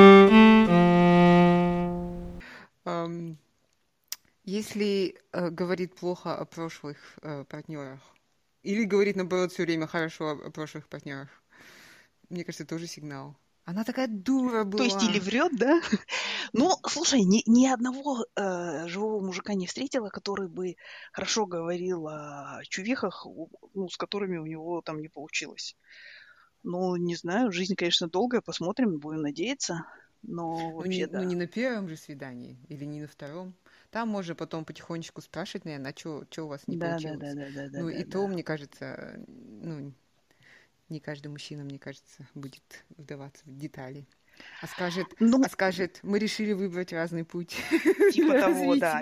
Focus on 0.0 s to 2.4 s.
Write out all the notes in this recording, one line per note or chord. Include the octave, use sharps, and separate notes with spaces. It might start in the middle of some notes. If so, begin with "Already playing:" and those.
Already playing: G3
A3
F3